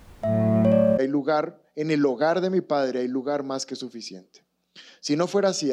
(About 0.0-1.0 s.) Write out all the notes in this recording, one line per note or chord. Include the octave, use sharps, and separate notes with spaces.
A2 F#3 A3 E5
C#5
D5